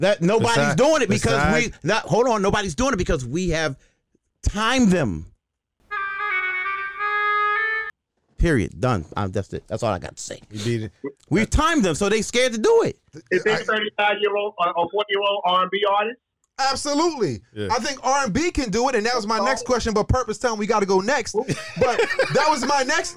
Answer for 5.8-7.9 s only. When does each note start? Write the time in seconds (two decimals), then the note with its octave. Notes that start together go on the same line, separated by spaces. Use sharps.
5.91 G#4
5.96 G4
6.19 G#4
6.30 F#4
6.42 F#4
6.53 F#4
6.64 G4
6.76 G4
6.99 G#4
7.56 A4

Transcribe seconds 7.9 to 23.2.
Period. Done. Um, that's it. That's all I got to say. You beat it. We've timed them, so they scared to do it. Is there 35 year old or 40 year old R&B artist? Absolutely. Yeah. I think R and B can do it, and that was my next question. But purpose telling we got to go next. But that was my next.